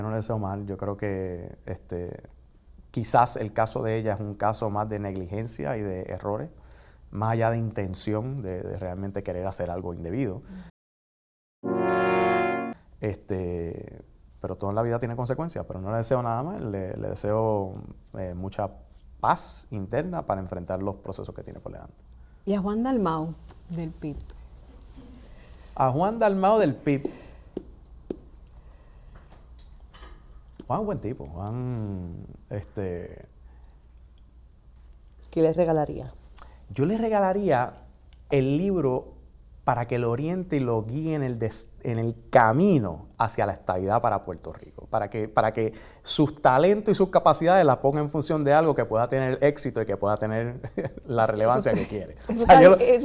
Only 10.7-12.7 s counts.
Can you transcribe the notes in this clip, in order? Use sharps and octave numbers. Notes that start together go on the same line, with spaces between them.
F#2 A#2 D#3 F#3 C#4 F4